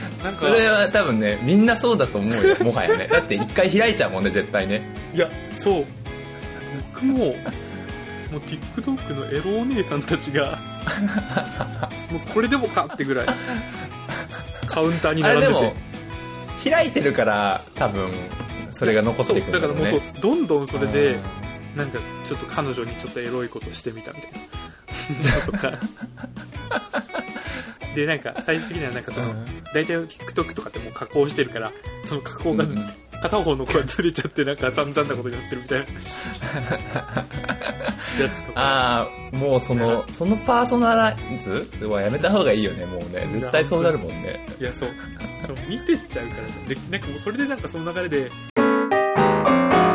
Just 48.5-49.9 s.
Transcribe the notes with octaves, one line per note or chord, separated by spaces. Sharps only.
A3 B3 C#4
G4 D#5
G#1 D#2 G#3 G4 B4 A#5
A#1 C4 C#5 D6
A#1 G#2 F#4 G#4 F#5 D#6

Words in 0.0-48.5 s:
か、それは多分ね、みんなそうだと思うよ、もはやね。だって一回開いちゃうもんね、絶対ね。いや、そう。僕も、もう TikTok のエロお姉さんたちが、もうこれでもかってぐらい、カウンターにあれで並んでて。も、開いてるから、多分、それが残っていくんだからもうそうね。、どんどんそれでうん、なんかちょっと彼女にちょっとエロいことしてみたみたいな。とか。で、なんか最終的にはなんかその、大体 TikTok とかってもう加工してるから、その加工がうん片方の子がずれちゃってなんか散々なことになってるみたいなやつとか。ああ、もうその、そのパーソナライズはやめた方がいいよね、もうね。絶対そうなるもんね。いや、そう。そう見てっちゃうからねで、なんかもうそれでなんかその流れで、